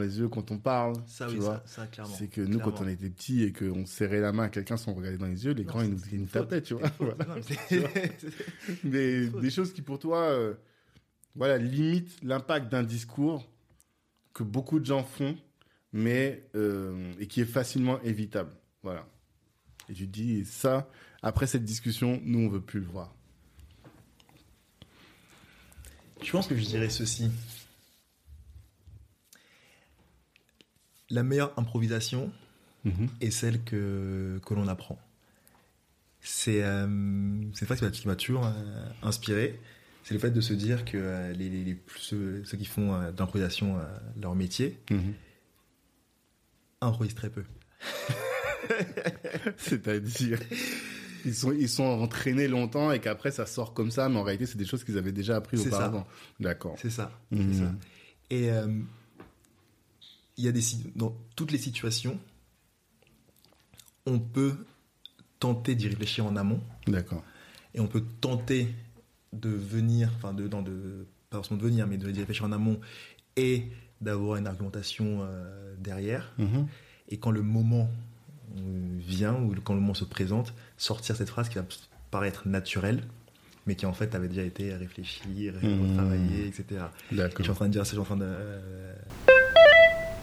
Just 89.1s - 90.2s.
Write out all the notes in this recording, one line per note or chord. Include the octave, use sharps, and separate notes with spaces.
C5
E5
D5
E5